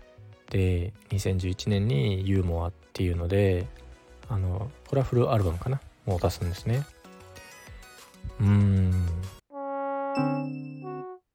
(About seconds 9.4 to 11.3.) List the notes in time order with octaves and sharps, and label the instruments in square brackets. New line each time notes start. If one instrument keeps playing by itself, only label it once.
[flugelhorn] C#4
[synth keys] D3 C4 E7
[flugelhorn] F#4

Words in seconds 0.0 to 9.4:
で2011年に「ユーモア」っていうので あのこれはフルアルバムかな？もう出すんですね。うん。